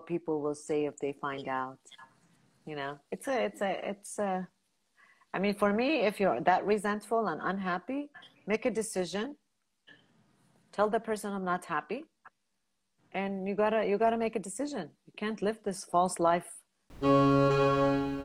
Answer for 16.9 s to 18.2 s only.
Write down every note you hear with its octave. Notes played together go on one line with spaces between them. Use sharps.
C#3 C#4
C#3 C#4